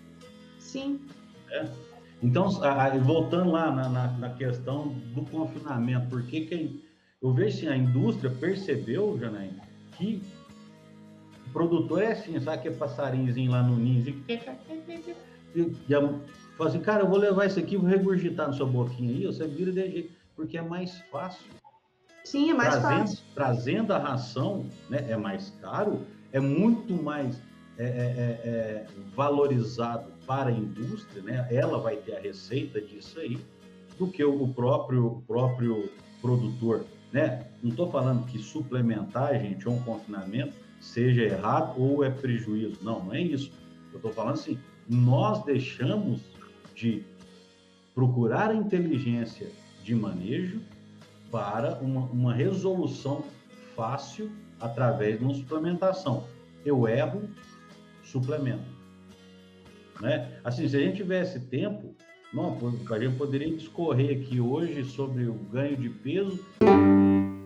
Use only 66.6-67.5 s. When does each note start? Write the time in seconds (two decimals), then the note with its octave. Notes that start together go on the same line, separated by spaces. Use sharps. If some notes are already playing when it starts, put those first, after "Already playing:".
66.61 A3
66.67 G3
66.72 G2